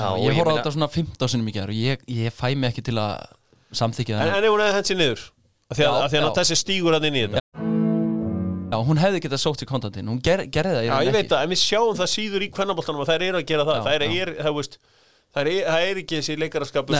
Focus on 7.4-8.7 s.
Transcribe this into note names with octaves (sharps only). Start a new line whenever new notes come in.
E3 A3
F#2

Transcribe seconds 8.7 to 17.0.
Já, hún hefði getað sótt í kontantinn, hún ger, gerði það í Já, ég veit það, en við sjáum það síður í kvennaboltanum að þær eru að gera það. Já, Það er, er, það, veist, það er, það er ekki þessi nei,